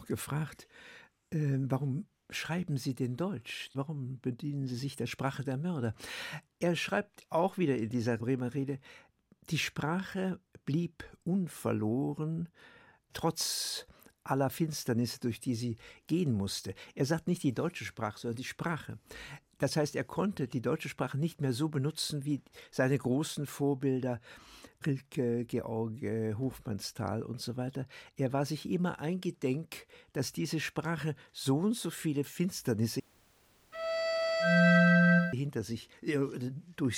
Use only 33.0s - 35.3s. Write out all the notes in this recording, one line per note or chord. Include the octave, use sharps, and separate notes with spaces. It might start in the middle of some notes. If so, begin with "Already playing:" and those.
E5
F3 G6